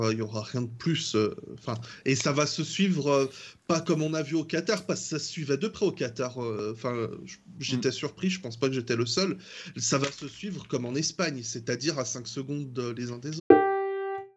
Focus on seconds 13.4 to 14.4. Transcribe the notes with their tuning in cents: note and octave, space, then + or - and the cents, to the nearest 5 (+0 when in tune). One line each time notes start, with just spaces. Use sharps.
G4 -10